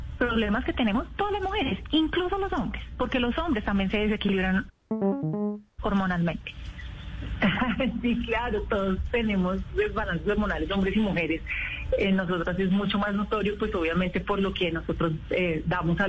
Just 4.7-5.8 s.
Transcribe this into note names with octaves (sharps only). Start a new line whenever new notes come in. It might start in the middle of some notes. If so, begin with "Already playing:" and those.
A3
G3
C#4
D#3
G#3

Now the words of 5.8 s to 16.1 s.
hormonalmente. Sí, claro, todos tenemos desbalances hormonales, hombres y mujeres. En nosotras es mucho más notorio, pues obviamente por lo que nosotros eh, damos a